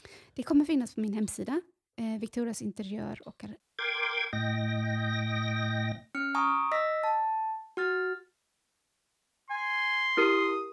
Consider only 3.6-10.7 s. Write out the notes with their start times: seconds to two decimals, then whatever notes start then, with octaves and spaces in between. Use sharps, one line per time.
3.79 A#4 G5 C6 D6 G#6
4.33 A2 D#5 G5 A#6
6.15 C#4 F6 C#7
6.35 G#5 A#5 C#6 D#6
6.72 D#5 E6 A#6 B6
7.03 A5
7.77 F#4 F6 A6
9.50 G#5 C6
10.17 E4 G4 A#4 D#6